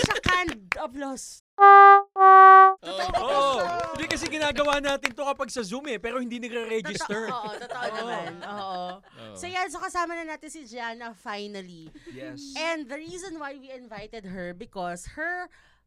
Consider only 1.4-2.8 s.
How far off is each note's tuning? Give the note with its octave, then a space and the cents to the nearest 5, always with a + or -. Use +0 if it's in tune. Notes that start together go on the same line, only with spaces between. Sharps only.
G4 +25
G4 -45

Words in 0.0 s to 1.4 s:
siya canned applause.